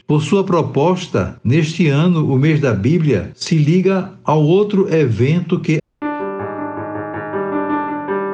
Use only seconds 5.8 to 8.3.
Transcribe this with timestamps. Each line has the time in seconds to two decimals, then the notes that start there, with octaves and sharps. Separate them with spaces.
6.02 D4
6.19 G3
6.39 G#2
6.58 D4
6.77 G#2
6.95 G#2
7.14 G#2
7.33 G3
7.52 D4
7.70 D4
7.88 D4
8.08 G3